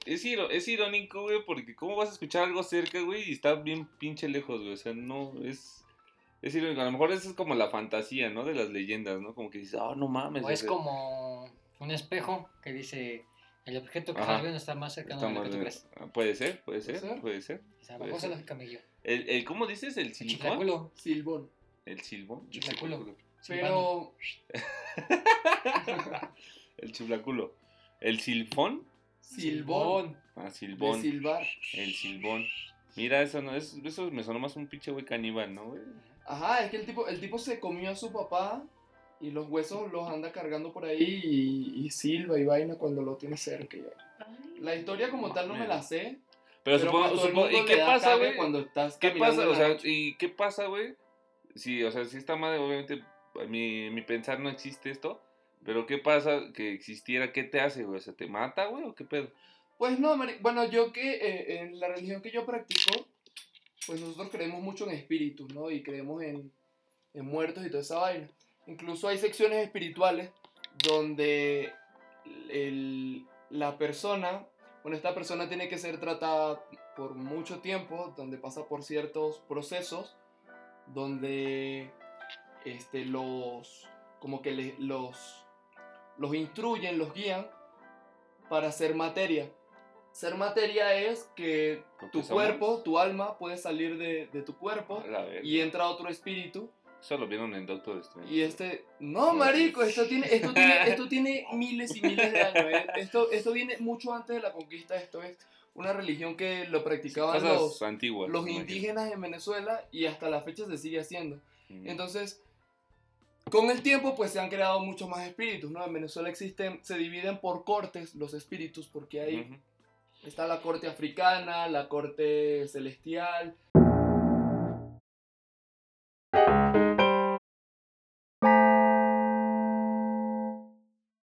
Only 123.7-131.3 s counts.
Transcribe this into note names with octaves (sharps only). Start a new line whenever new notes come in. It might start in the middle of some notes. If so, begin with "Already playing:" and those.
A#1 E2 A#2
G4 G#4 D#5 F#5
C#2
G#3 D#4
G3 C5 D7 G7
A3 C5 G#5 A#5 B6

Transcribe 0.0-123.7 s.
Es, irónico, güey, porque ¿cómo vas a escuchar algo cerca, güey? Y está bien pinche lejos, güey. O sea, no, es... Es irónico. A lo mejor eso es como la fantasía, ¿no? De las leyendas, ¿no? Como que dices, ah, no mames. O es sea, como un espejo que dice el objeto que Ajá. estás viendo está más cercano de lo que tú crees. Puede ser, puede ser, ¿Puede ser? puede ser. Puede lógica me. El, el, ¿Cómo dices? ¿El? Chiflaculo. Silbón. El silbón. Chiflaculo. Pero, El chiflaculo. ¿El silfón? silbón. Ah, De silbón. silbar. El silbón. Mira, eso no es, eso me sonó más un pinche güey caníbal, ¿no, güey? Ajá, es que el tipo, el tipo se comió a su papá y los huesos los anda cargando por ahí y, y silba y vaina cuando lo tiene cerca. La historia como tal no me la sé. Pero, supongo, todo el supongo- mundo ¿y le qué da pasa, güey? Cuando estás ¿Qué caminando pasa? O sea. ¿y qué pasa, güey? Sí, o sea, si está mal, obviamente, mi, en mi pensar no existe esto. Pero ¿qué pasa que existiera? ¿Qué te hace, güey? O sea, ¿te mata, güey? ¿O qué pedo? Pues no, bueno, yo que eh, en la religión que yo practico, pues nosotros creemos mucho en espíritus, ¿no? Y creemos en, en muertos y toda esa vaina. Incluso hay secciones espirituales donde el- la persona, bueno, esta persona tiene que ser tratada por mucho tiempo, donde pasa por ciertos procesos, donde este, los, como que le- los, los instruyen, los guían para ser materia. Ser materia es que tu somos. cuerpo, tu alma puede salir de, de tu cuerpo y entra otro espíritu Eso lo vieron en Doctor Strange. y este, no, marico, esto tiene, esto tiene, esto tiene miles y miles de años. ¿eh? Esto, esto viene mucho antes de la conquista. Esto es una religión que lo practicaban Cosas los, antiguas. los indígenas en Venezuela y hasta la fecha se sigue haciendo. Entonces, con el tiempo, pues se han creado muchos más espíritus, ¿no? En Venezuela existen, se dividen por cortes los espíritus, porque Ujú. Está la corte africana, la corte celestial,